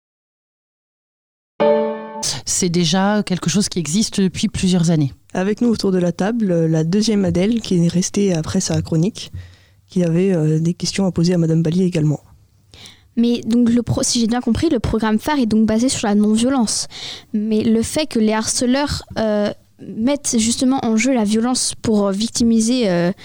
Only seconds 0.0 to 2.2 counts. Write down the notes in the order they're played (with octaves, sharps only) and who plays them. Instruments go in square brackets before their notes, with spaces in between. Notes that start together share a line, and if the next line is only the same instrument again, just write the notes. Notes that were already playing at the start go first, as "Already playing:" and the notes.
[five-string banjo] A3 D5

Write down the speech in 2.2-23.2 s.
c'est déjà quelque chose qui existe depuis plusieurs années. Avec nous autour de la table, euh, la deuxième Adèle, qui est restée après sa chronique, qui avait des questions à poser à Madame Bali également. Mais donc, le pro, si j'ai bien compris, le programme phare est donc basé sur la non-violence. Mais le fait que les harceleurs mettent justement en jeu la violence pour victimiser